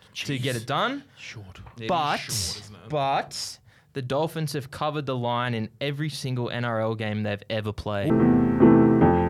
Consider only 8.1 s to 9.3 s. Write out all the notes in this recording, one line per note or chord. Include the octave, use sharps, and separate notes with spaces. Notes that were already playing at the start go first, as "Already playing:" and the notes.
Already playing: C3 E3 A3
E2
C3 E3 A3
F2